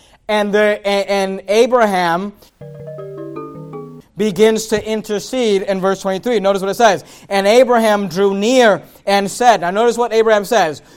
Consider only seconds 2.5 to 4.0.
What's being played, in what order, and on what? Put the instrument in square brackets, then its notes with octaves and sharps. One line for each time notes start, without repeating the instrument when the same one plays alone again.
[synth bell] D3 [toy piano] D5
[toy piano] D5
[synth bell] D3
[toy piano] D#5
[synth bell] G4 [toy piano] D5
[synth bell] E4 [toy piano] D5
[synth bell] C#4 [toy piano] A4
[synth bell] D#3
[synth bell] B3 [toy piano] G#4